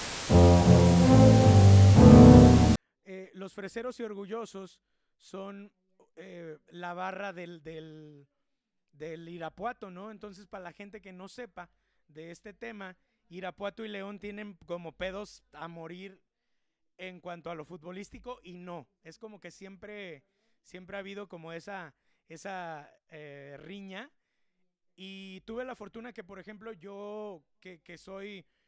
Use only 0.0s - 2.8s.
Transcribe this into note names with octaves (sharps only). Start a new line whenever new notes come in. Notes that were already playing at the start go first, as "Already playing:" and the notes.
F2
F2 B2
A1 C4
G1
F1 D#2 A2 D3 A3 B3